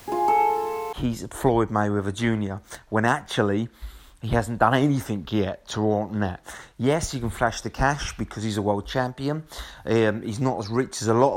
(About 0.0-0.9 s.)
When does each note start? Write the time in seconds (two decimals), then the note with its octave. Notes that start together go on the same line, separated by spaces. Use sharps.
0.07 F4 G#4
0.28 A4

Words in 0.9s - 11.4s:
he's Floyd Mayweather Jr. when actually he hasn't done anything yet to warrant that. Yes, he can flash the cash because he's a world champion. Um, he's not as rich as a lot